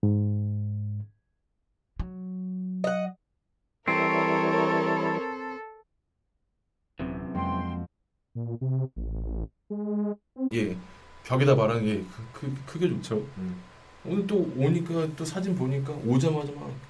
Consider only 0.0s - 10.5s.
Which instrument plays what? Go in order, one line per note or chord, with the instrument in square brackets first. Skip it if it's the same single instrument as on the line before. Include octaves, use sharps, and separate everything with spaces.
[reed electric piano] G#2
[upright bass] F#3
[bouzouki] D#5 F#5
[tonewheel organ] E3 G3 E4 [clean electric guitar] C4 [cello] A4 [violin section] A#4 C#5
[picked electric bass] D#1 C4 [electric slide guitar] F#2 C3 E3
[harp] F2 F#3 [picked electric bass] G#3 A#3 C4 [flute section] G5 C6
[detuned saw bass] A#2
C3
A1
G#3
C4